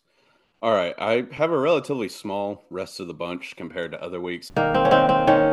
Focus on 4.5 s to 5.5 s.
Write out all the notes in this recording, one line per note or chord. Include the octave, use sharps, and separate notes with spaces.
D#3 A#3
C4
C#4
D#3 C4
C4
D#3 C#4